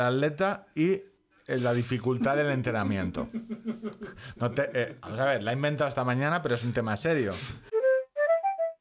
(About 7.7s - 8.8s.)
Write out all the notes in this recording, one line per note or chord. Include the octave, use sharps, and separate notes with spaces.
A4
C5
D5
E5
G5
E5